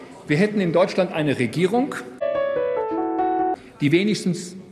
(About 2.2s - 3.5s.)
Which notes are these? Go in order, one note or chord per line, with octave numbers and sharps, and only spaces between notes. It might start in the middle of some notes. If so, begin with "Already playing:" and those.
Already playing: C#5 D5 E5
C#5
B4
A4
E4
F#4
F#4
F#4